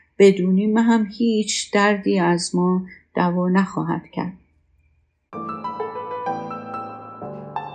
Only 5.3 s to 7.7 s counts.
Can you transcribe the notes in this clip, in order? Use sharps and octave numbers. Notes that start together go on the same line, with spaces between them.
G1 G2 E3 A3 D6
E6
B5
A4
B4
B4
A1 A2 E3 B3 D4 G5
E6
E6
D2 D3 G3
A5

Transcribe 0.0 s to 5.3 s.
بدونیم هم هیچ دردی از ما دوا نخواهد کرد.